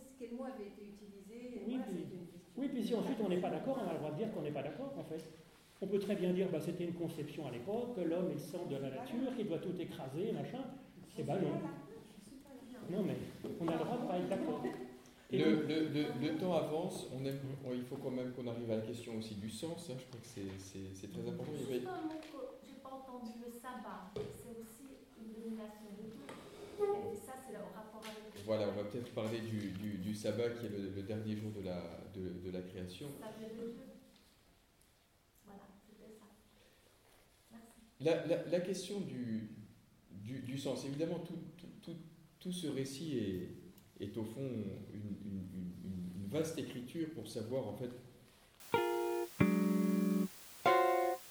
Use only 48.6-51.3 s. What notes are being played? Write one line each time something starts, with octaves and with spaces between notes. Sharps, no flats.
F4 G#4 A#4
F#3 G#3 D4
F4 F#4 C5 C#5 F5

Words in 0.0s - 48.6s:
quel mot avait été utilisé. Oui, puis, oui, puis si ensuite on n'est pas d'accord, on a le droit de dire qu'on n'est pas d'accord en fait. On peut très bien dire bah, c'était une conception à l'époque, que l'homme est le centre de la nature, qu'il doit tout écraser, machin. Et eh ben non. Non, mais on a le droit de ne pas être d'accord. Le, le, le, temps avance, on aime, il faut quand même qu'on arrive à la question aussi du sens, hein, je crois que c'est très important. Juste un mot que je n'ai pas entendu, le sabbat, c'est aussi une domination de tout. Et ça, c'est au rapport avec... Voilà, on va peut-être parler du, du, du, sabbat qui est le, dernier jour de la, de, de la création. Voilà, c'était ça. Merci. La, la, la question du, du, du, sens, évidemment, tout, tout, tout, tout ce récit est est au fond une, vaste écriture pour savoir en fait